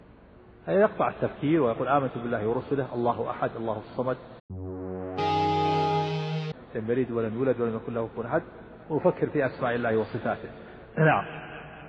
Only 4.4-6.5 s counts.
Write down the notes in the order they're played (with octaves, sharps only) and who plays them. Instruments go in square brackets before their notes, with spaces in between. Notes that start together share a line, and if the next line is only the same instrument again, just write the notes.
[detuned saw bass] F#2
[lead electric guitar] D#3 [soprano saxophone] G#4